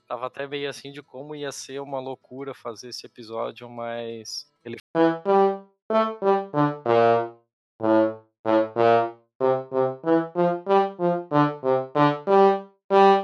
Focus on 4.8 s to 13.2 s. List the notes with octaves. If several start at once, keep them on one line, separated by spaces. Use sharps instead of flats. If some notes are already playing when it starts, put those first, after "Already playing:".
E3
G3
A3
G3
D3
A#2
A2
A2
A#2
C3
C3
E3
F3
G3
F3
D3
C3
D3
G3
G3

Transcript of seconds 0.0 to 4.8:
Tava até meio assim de como ia ser uma loucura fazer esse episódio, mas ele